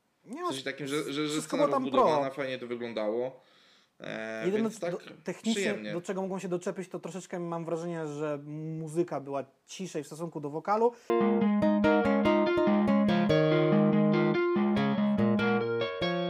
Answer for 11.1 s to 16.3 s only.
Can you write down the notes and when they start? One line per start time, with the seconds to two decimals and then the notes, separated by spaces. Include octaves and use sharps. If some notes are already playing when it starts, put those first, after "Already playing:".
Already playing: A#3 F4
11.21 G#3
11.41 G#3
11.62 G#3 D#4
11.84 D#4 A#4
12.04 G#3 C#4
12.25 D#4 F4
12.47 F4
12.57 D#4
12.67 G#3
12.88 G#3 C#4
13.08 F3 C#5
13.29 D#3 C#5
13.52 F4
13.72 G#3
13.93 G#3
14.13 F4
14.35 F4
14.56 G#3
14.76 C#3 C#5
14.98 G#3
15.18 A#2 G#3
15.39 A#2 A#4
15.61 A#4
15.81 C#5
16.02 F3 C#5